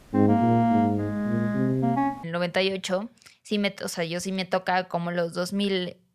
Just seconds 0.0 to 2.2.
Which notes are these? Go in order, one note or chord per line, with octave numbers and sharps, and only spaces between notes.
G#2 C4
A#3
A#2
G#2
G#3
A#2
C3
A#3
C#4